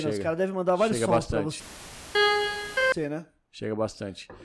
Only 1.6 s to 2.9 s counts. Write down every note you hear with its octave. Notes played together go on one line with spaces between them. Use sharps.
G#4
C5